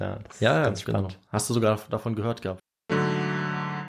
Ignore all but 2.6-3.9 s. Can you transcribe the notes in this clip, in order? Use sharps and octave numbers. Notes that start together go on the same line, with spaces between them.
G#2 D3 F#3 A3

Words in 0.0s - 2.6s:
Ja, ja, ganz genau. spannend. Hast du sogar davon gehört gehabt?